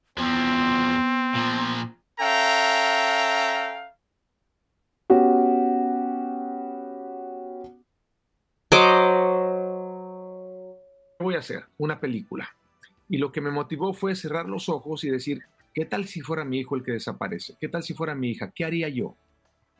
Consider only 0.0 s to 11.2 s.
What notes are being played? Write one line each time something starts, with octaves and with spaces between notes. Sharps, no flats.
E2 F3 B3 C4
A#2 F3
C#4 A4 E5 F5 G5 A#5
B3 C#4 F#4 G4
F#3 C5 D#5 D6